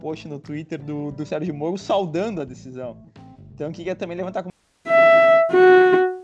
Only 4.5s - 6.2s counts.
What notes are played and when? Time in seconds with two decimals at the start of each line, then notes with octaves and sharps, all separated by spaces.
4.88 E5
5.52 F#4